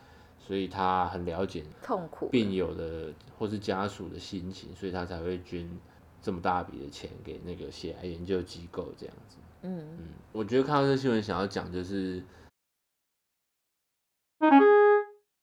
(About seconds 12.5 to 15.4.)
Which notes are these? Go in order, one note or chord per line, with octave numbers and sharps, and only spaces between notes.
D#4
C#4
G#4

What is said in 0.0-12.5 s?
所以他很了解痛苦病友的或是家属的心情，所以他才会捐这么大笔的钱给那个血癌研究机构这样子。嗯，嗯，我觉得看到这新闻，想要讲就是